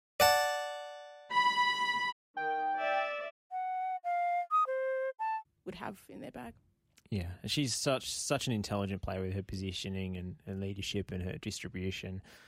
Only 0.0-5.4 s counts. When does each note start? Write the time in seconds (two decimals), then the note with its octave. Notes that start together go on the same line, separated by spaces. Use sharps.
0.20 D5 F#5 A5
1.32 B5
2.37 D#3 G5
2.79 D5 E5
3.52 F#5
4.04 F5
4.51 D#6
4.67 C5
5.19 A5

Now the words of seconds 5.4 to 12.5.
would have in their bag. Yeah, she's such such an intelligent player with her positioning and, leadership and her distribution.